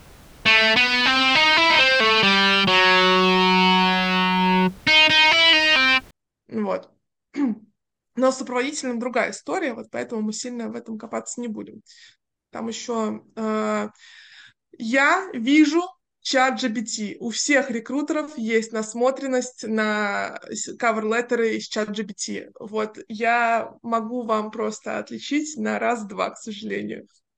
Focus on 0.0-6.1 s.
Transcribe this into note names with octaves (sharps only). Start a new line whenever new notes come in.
A3
B3
C4
D#4
E4
D#4
C4
A3
G3
F#3
D#4
D#4
E4
D#4
C4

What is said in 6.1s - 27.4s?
Вот. Но с сопроводителем другая история, вот поэтому мы сильно в этом копаться не будем. Там еще э, я вижу чат GPT. У всех рекрутеров есть насмотренность на кавер-леттеры из чат GPT. Вот я могу вам просто отличить на раз-два, к сожалению.